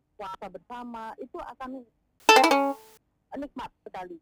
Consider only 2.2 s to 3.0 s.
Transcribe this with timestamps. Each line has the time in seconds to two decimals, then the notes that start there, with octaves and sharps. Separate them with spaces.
2.29 A4
2.36 C4
2.44 E4
2.51 C#4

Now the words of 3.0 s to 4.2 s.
nikmat sekali.